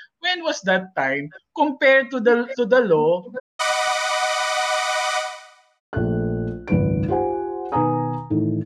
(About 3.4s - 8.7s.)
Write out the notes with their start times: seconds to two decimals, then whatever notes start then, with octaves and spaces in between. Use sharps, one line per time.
3.59 D#5 F#5 B5 D6
5.93 A#1 A3 A4 F#6
6.68 G#1 C#2 F#2 D#3 B4 D7
7.08 F4 G4 C5 F#5 G#5
7.72 B2 D#3 B4 G#5 A#5 D#6
8.30 A2 D#3 E3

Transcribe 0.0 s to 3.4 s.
when was that time compared to the to the law?